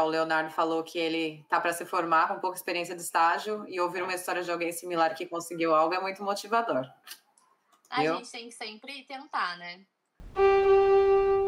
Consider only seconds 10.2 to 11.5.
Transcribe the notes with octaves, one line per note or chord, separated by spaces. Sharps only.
G4
G4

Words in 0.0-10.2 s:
Ó. O Leonardo falou que ele tá para se formar com pouca experiência de estágio e ouvir uma história de alguém similar que conseguiu algo é muito motivador. A Viu? gente tem que sempre tentar, né?